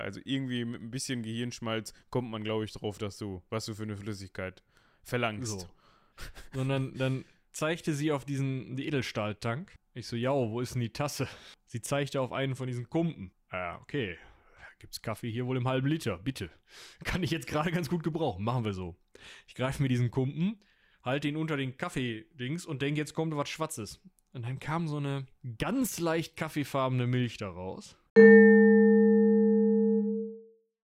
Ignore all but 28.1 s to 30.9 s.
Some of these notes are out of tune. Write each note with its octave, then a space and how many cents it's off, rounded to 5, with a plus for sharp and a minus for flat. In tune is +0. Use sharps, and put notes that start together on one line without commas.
G#3 +0 A4 +40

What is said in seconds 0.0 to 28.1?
Also irgendwie mit ein bisschen Gehirnschmalz kommt man, glaube ich, drauf, dass du, was du für eine Flüssigkeit verlangst. So. Sondern dann zeigte sie auf diesen Edelstahltank. Ich so, ja, wo ist denn die Tasse? Sie zeigte auf einen von diesen Kumpen. Ja, okay. Gibt's Kaffee hier wohl im halben Liter? Bitte. Kann ich jetzt gerade ganz gut gebrauchen. Machen wir so. Ich greife mir diesen Kumpen, halte ihn unter den Kaffeedings und denke, jetzt kommt was Schwarzes. Und dann kam so eine ganz leicht kaffeefarbene Milch daraus.